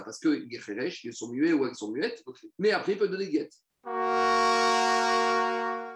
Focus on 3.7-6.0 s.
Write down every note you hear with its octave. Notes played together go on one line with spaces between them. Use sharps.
A#3 F#4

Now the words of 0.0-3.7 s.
parce qu'il est Kheresh, ils sont muets ou elles sont muettes, mais après, il peut donner guette.